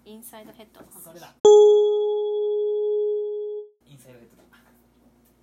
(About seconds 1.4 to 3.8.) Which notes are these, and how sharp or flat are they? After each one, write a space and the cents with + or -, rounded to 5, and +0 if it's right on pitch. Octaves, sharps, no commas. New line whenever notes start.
G#4 +15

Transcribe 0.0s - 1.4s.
インサイドヘッドの話。それだ。